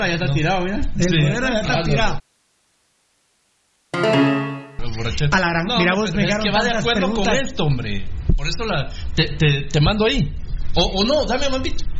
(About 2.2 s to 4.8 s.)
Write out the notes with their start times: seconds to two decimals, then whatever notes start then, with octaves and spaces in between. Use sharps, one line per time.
3.94 F3
4.03 A3
4.13 C#3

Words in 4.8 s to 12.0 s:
lo- lo borrachete. A la gran- No, mira, vos me es que va de acuerdo con preguntas. esto, hombre. Por eso la, te, te, te mando ahí. O, o no, dame a Mambito,